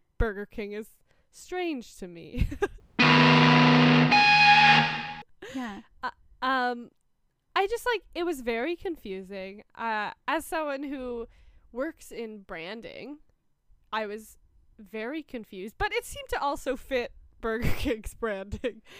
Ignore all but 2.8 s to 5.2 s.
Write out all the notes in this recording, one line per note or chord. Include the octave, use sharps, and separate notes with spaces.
D#3 B3
D#2 G#5